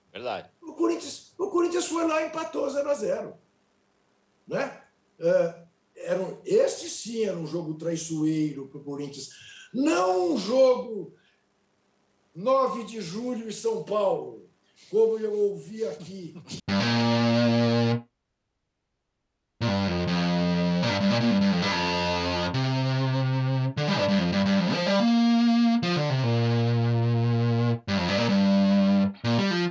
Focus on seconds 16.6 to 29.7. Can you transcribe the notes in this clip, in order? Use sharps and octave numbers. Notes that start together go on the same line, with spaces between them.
G2
A#2
A#2
G2
F2
F2
A#2
G2
G2
A#2
A#2
G2
G2
F2
G2
F2
C3
D3
G3
G2
G2
F2
G2
G2
F2
F3
G3
A#3
F3
D3
C3
A#2
G2
F2
G2
A#2
G2
A#2
G3
F3